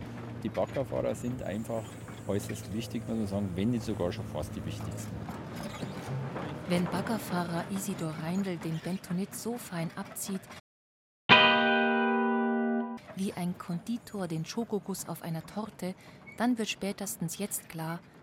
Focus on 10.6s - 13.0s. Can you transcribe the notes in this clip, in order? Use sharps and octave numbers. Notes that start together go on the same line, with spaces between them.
A#3 G4 B4 D#5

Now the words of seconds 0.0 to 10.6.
Die Baggerfahrer sind einfach äußerst wichtig, muss man sagen, wenn nicht sogar schon fast die wichtigsten. Wenn Baggerfahrer Isidor Reindl den Bentonit so fein abzieht